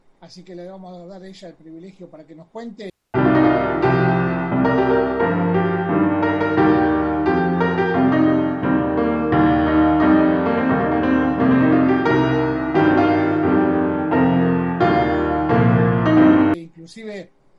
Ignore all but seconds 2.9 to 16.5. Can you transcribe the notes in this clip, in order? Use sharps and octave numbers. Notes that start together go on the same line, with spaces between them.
C2 C3 D#3 G3 G4
F4
D#4
F4
C2 C3 F3 G4
C2 C3 G3
A#4
G4
A#4
G2 F3 A#4
G4
G2 D#3 G3
A#4
A#4
D#2 D#3 G3 G4
F2 F3 G4
A#4
G4
F2 C3 G3 F4
D#4
D#2 D#3 G3 C4
A#3
D#2 D#3 G3
D#4
F2 D#3 G3 D#4
A#3
C4
D#2 D#3 G3 D#4
A#3
A#3
C4
F2 C3 G3 A#3
C4
D#4
F4
G4
C2 C3 D#3 A#4
G2 D#3 G3 G4
C4
F4
F2 D#3 G3 G4
F2 C3 F3 A#4
D#2 D#3 G3 F4
C2 A#2 F3 A#3
D#4
G2 D#3 G3 C4